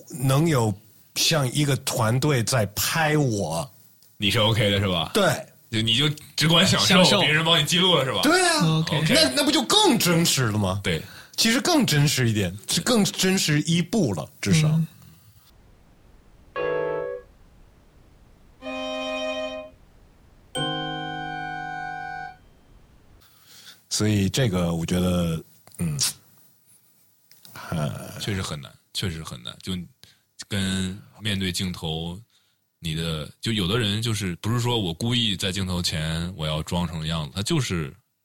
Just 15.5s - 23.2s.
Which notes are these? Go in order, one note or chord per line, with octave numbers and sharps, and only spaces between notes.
D#3 E4 G4 A4 B4 C#5
C4 D#5
D#3 C4 C5 F#5 G5 G7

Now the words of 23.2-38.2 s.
所以这个我觉得，嗯，确实很难，确实很难。就跟面对镜头，你的就有的人就是不是说我故意在镜头前我要装成样子，他就是